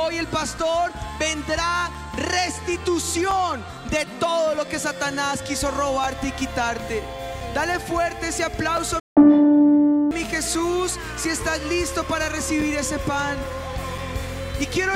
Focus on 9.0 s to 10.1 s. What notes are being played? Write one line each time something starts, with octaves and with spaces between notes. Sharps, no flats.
D4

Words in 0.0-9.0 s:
hoy el pastor, vendrá restitución de todo lo que Satanás quiso robarte y quitarte. Dale fuerte ese aplauso